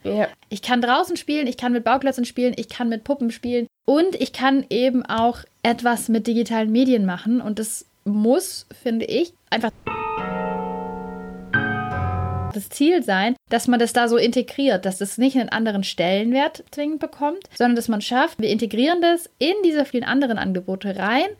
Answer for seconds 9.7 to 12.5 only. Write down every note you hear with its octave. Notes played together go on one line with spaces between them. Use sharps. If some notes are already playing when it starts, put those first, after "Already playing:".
A4 A#5 D#6 E6
F#3 C4 A4 A#4 D#5
A2 C#3 F#5 G#5 D#6 G6
F1 F#2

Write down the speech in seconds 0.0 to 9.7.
Ja. Ich kann draußen spielen, ich kann mit Bauklötzen spielen, ich kann mit Puppen spielen und ich kann eben auch etwas mit digitalen Medien machen und das muss, finde ich, einfach